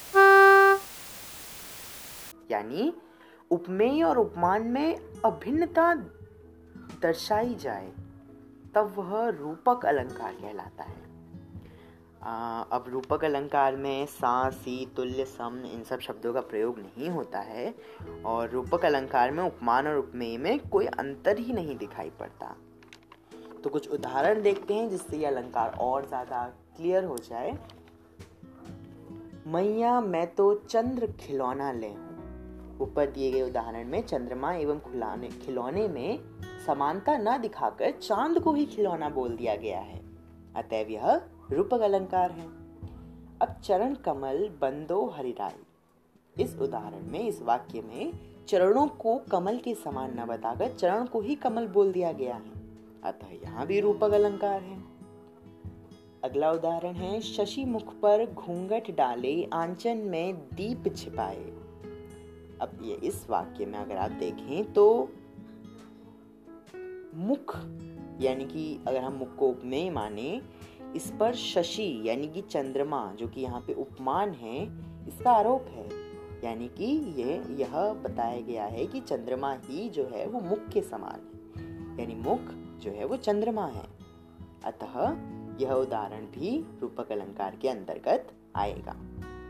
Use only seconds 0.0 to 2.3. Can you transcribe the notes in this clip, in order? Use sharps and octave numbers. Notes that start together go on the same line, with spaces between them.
G4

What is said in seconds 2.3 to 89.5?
यानी उपमेय और उपमान में अभिन्नता दर्शाई जाए तब वह रूपक अलंकार कहलाता है। आ, अब रूपक अलंकार में सा सी तुल्य सम इन सब शब्दों का प्रयोग नहीं होता है और रूपक अलंकार में उपमान और उपमेय में कोई अंतर ही नहीं दिखाई पड़ता। तो कुछ उदाहरण देखते हैं जिससे ये अलंकार और ज़्यादा क्लियर हो जाए। मैया, मैं तो चंद्र खिलौना ले ऊपर दिए गए उदाहरण में चंद्रमा एवं खिलौने खिलौने में समानता न दिखाकर चाँद को ही खिलौना बोल दिया गया है। अतएव यह रूपक अलंकार है। अब चरण कमल बंदो हरिराई। इस उदाहरण में, इस वाक्य में चरणों को कमल के समान न बताकर चरण को ही कमल बोल दिया गया है। अतः यहाँ भी रूपक अलंकार है। अगला उदाहरण है, शशि मुख पर घूंघट डाले, आंचन में दीप छिपाए। अब ये इस वाक्य में अगर आप देखें तो मुख, यानी कि अगर हम मुख को उपमेय माने, इस पर शशि, यानी कि चंद्रमा, जो कि यहाँ पे उपमान है, इसका आरोप है। यानी कि ये, यह बताया गया है कि चंद्रमा ही जो है, वो मुख के समान है। यानी मुख जो है वो चंद्रमा है। अतः यह उदाहरण भी रूपक अलंकार के अंतर्गत आएगा।